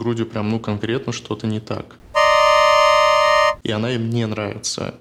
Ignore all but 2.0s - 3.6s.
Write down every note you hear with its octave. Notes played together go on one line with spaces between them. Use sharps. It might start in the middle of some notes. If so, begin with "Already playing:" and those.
D5 D#5 A#5 C6